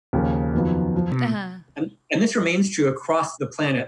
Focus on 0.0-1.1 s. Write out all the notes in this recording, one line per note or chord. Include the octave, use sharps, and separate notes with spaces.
D#2 C#3 F3 A#3 C#4
F2 D#3 F#3 B3 F4
F3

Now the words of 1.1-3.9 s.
Mhm. uh-huh. And, and this remains true across the planet.